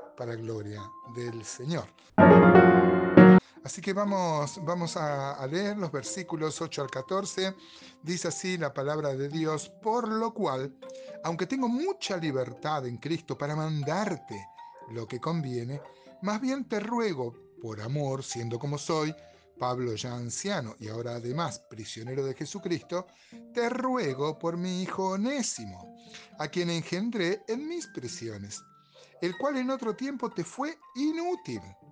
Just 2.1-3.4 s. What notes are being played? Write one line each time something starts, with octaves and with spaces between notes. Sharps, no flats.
F#2 F3 A#3 C#4 A#4
G#4
F4
F#4
F#3 A#3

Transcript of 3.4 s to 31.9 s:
Así que vamos, vamos a, a, leer los versículos 8 al 14. Dice así la palabra de Dios, por lo cual, aunque tengo mucha libertad en Cristo para mandarte lo que conviene, más bien te ruego por amor, siendo como soy, Pablo ya anciano y ahora además prisionero de Jesucristo, te ruego por mi hijo Onésimo, a quien engendré en mis prisiones, el cual en otro tiempo te fue inútil,